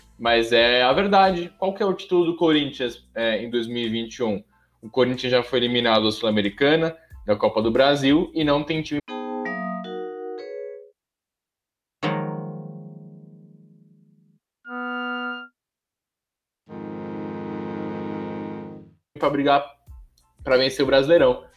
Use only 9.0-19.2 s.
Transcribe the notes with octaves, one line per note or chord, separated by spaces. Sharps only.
B3 D#4 G#4 C5 G5 A5
F#3 A#3 E5 F5 D#6
D#4 F#4 A#4 F#5
G#4 B4 C#5
D#3 F3 F#3 G#3 A#3
B3 F6
F2 G#2 D#3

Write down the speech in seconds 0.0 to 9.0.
mas é a verdade. Qual que é o título do Corinthians é, em 2021? O Corinthians já foi eliminado da Sul-Americana, da Copa do Brasil e não tem time